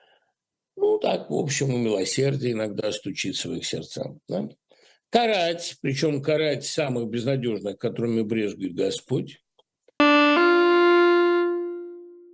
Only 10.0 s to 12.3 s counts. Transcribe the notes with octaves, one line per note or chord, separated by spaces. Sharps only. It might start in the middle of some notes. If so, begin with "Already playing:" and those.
Already playing: D4
F4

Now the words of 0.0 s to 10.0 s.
Ну, так, в общем, у милосердия иногда стучится в их сердца. Да? Карать, причем карать самых безнадежных, которыми брезгует Господь.